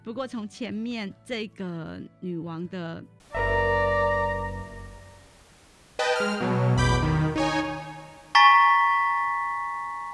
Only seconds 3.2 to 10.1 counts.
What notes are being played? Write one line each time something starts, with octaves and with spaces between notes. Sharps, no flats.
F#1 A#4 B4 D5 E5 A#5
B4 D#5 G5 A5
G#3 F6
B2 F#3
A1 E2 B2 B5 D6 G6
D#3
D#4 C#5 G#5
G#5 A#5 C#6 A6 B6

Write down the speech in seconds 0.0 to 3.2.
不过从前面这个女王的。